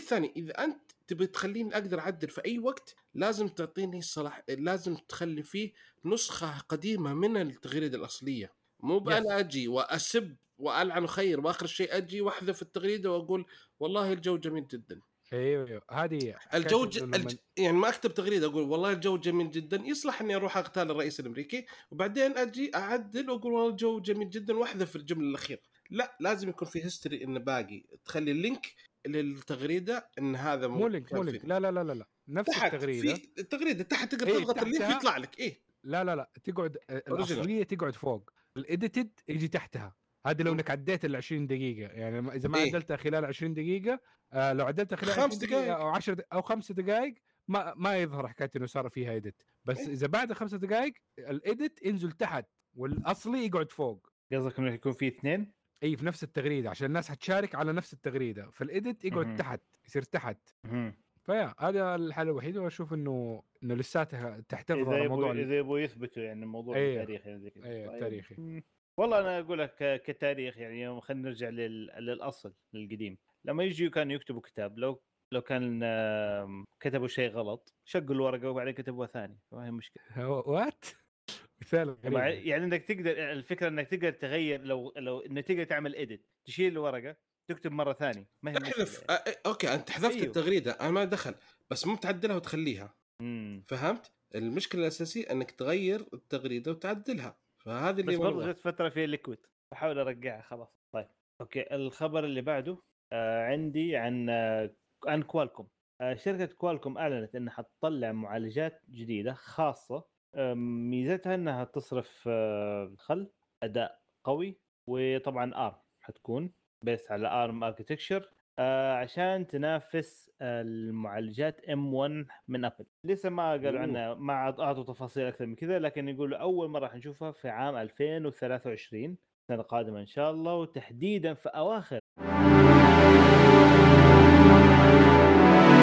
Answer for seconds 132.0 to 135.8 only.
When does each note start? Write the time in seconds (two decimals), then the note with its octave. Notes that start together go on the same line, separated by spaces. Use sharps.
132.16 E2 C#3 G3 D4
135.12 D3 F#3 B3 E4